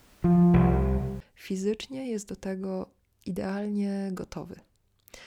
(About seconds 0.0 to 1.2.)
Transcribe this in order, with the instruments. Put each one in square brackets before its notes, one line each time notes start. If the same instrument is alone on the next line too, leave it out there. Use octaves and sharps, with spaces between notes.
[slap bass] F3
C2